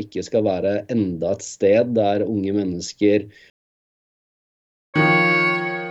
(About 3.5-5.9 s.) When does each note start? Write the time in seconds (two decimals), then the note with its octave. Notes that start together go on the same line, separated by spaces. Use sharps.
4.95 D#3 F3 C#5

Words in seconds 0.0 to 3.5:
ikke skal være enda et sted der unge mennesker